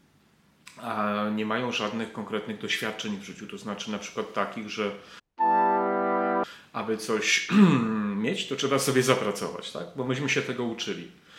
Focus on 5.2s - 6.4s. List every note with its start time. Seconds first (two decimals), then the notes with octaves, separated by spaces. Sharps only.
5.40 G3 B3 E4 G4 A5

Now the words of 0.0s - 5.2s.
a nie mają żadnych konkretnych doświadczeń w życiu. To znaczy na przykład takich, że